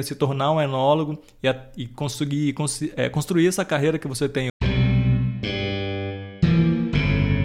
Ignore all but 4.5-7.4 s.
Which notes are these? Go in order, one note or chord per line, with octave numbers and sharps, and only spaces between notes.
B1 C3 F3 G3
G2
E3 F3 G#3 A#3
G1 F2 A2 C#3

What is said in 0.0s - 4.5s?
se tornar um enólogo e, a, e conseguir é, construir essa carreira que você tem